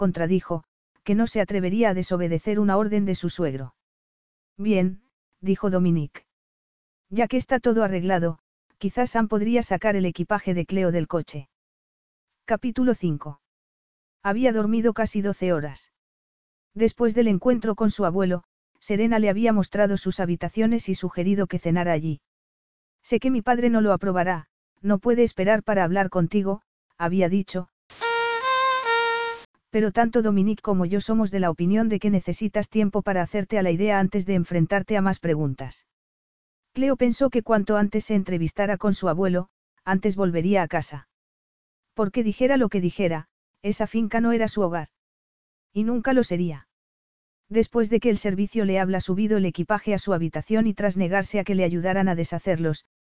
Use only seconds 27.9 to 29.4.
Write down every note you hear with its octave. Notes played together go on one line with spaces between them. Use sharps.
A#4
C5
A#4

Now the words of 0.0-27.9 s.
contradijo, que no se atrevería a desobedecer una orden de su suegro. Bien, dijo Dominique. Ya que está todo arreglado, quizás Sam podría sacar el equipaje de Cleo del coche. Capítulo 5. Había dormido casi 12 horas. Después del encuentro con su abuelo, Serena le había mostrado sus habitaciones y sugerido que cenara allí. Sé que mi padre no lo aprobará, no puede esperar para hablar contigo, había dicho,